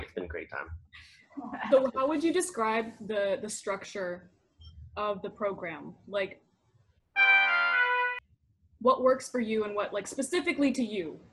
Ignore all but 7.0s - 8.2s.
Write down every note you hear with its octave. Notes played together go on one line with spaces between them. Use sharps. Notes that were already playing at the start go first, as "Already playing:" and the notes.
B3 D4 F4 G5
F5
B4